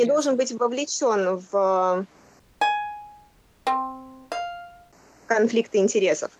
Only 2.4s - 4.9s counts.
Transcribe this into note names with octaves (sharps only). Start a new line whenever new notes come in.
G#5
C4
F5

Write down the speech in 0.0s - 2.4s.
не должен быть вовлечен в